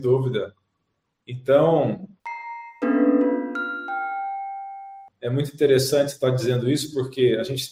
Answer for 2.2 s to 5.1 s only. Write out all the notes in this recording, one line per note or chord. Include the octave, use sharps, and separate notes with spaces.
A#5 C7
A#3 B3 C#4 D4 A4 B4
F4
F6
G5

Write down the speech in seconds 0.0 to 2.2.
dúvida. Então,